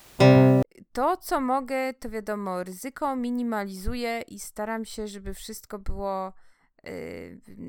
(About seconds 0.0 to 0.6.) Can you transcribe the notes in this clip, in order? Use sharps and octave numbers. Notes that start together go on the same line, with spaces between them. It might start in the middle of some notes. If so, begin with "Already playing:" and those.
C3 G3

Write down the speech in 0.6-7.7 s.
to, co mogę, to wiadomo, ryzyko minimalizuję i staram się, żeby wszystko było yy,